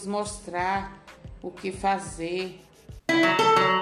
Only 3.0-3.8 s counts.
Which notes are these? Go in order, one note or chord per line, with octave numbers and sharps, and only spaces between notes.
E4
F#3
A4
F#3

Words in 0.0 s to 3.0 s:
mostrar o que fazer